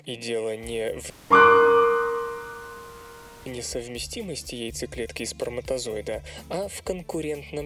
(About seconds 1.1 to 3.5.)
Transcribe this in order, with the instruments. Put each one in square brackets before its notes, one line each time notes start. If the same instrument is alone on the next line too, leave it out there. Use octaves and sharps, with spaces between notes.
[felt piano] A#4 C6 D6 D#6 F#6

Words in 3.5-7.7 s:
несовместимости яйцеклетки и сперматозоида, а в конкурентном